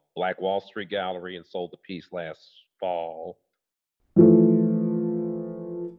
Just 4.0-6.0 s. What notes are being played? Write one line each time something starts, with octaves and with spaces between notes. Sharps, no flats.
E3 F3 A3